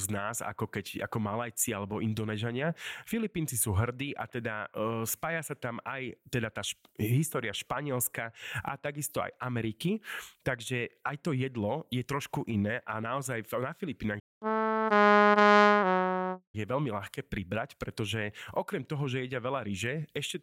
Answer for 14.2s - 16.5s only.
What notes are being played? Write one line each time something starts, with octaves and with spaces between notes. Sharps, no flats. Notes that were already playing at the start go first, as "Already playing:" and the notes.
A3
G#3
G#3
F#3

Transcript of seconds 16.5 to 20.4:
je veľmi ľahké pribrať, pretože okrem toho, že jedia veľa ryže, ešte